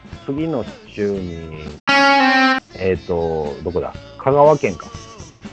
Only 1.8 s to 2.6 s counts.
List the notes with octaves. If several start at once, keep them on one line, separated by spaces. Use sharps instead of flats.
C#4
C4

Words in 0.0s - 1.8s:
次の週に、